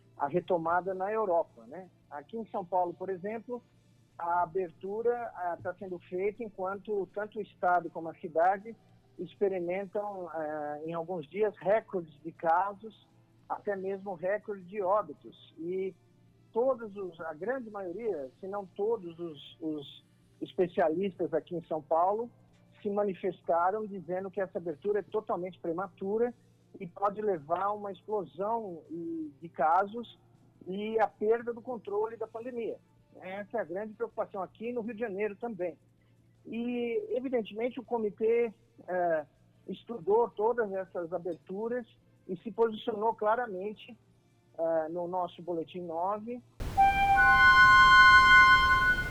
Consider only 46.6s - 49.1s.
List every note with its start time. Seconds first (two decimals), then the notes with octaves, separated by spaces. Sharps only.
46.77 G5
47.17 C6 F#6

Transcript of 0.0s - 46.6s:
a retomada na Europa. Né? Aqui em São Paulo, por exemplo, a abertura está sendo feita enquanto tanto o Estado como a cidade experimentam, eh, em alguns dias, recordes de casos, até mesmo recordes de óbitos. E todos os, a grande maioria, se não todos os, os especialistas aqui em São Paulo, se manifestaram dizendo que essa abertura é totalmente prematura e pode levar a uma explosão de casos e a perda do controle da pandemia. Essa é a grande preocupação aqui no Rio de Janeiro também. E, evidentemente, o comitê é, estudou todas essas aberturas e se posicionou claramente é, no nosso Boletim 9,